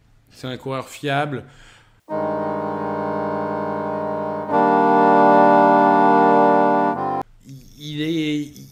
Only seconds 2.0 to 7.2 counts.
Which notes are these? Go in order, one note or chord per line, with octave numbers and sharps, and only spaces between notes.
G2 D#3 G#3 D#4
D#3 G3 A#3 D4
G2 D3 G3 C4 F4